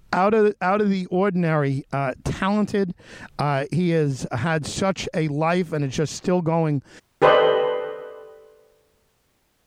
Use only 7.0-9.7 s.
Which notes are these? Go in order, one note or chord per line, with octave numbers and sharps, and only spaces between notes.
G4 A4 B4 C5 D5 D#5